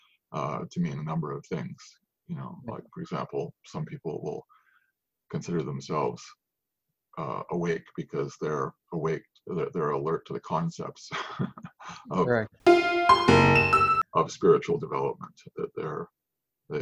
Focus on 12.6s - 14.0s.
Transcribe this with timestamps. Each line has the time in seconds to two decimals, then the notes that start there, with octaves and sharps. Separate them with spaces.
12.67 F4
13.09 C6
13.28 F#1
13.55 E7
13.73 E6